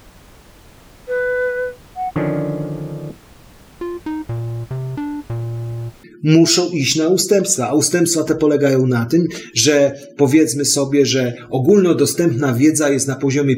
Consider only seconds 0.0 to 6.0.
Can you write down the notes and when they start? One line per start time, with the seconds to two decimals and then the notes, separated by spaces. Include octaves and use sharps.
1.07 B4
1.96 F#5
2.16 D3 D#3 F3 C#4 D4
3.81 F4
4.06 D#4
4.29 A#2
4.71 C3
4.97 D4
5.30 A#2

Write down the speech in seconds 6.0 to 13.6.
muszą iść na ustępstwa. A ustępstwa te polegają na tym, że powiedzmy sobie, że ogólnodostępna wiedza jest na poziomie